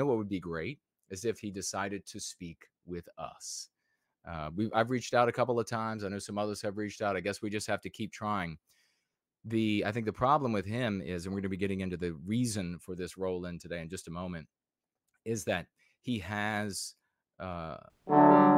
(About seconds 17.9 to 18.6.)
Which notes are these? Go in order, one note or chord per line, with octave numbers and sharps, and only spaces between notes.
D3 F#3 A3
G3